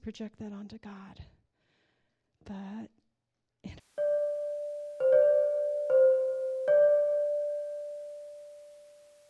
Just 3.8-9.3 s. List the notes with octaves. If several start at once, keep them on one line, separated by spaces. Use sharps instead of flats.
D5
C5
D5
C5
D5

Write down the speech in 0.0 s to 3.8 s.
project that onto God. But in